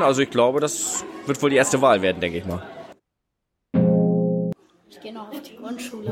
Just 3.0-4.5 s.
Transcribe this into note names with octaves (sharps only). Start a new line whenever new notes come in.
B2 F3 G#3 C4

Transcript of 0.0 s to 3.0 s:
Also ich glaube, das wird wohl die erste Wahl werden, denke ich mal.